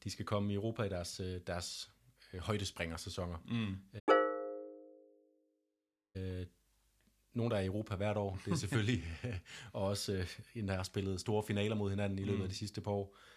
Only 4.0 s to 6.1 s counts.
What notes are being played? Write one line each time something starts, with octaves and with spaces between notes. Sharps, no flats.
D#4 G#4 A#4 C5 F5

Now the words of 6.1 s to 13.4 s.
Øh, nogle, der er i Europa hvert år, det er selvfølgelig, og også en, der har spillet store finaler mod hinanden i løbet mm. af de sidste par år.